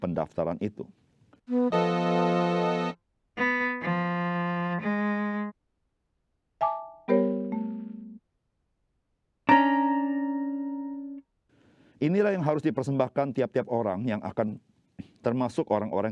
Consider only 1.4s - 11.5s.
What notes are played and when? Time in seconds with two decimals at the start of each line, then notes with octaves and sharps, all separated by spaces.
1.49 B3
1.72 F3 B3 A4 D#5
3.37 B3
3.82 F3
4.82 G#3
6.61 E5 G#5 A5 D6
7.08 G3 B3 G4 A#4 C5 C#5
7.52 A3
9.49 C#4 D4 A#5